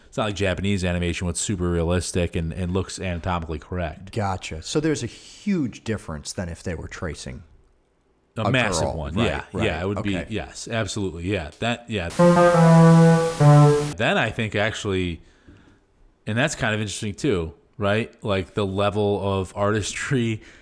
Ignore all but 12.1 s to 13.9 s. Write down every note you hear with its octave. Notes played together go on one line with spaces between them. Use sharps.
F3
F3
E3
D3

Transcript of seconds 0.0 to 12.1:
It's not like Japanese animation, what's super realistic and, and looks anatomically correct. Gotcha. So there's a huge difference than if they were tracing. A, massive one, Right, yeah, right. yeah. It would Okay. be yes, absolutely, yeah. That yeah.